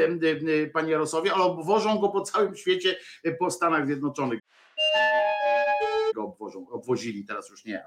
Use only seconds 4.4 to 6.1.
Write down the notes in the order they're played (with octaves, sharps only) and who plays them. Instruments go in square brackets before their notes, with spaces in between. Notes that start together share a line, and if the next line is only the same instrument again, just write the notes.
[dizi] D#5 [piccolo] F7
[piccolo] A5
G#5
[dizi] D5
A4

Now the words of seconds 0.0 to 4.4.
panie Jarosławie, ale obwożą go po całym świecie, po Stanach Zjednoczonych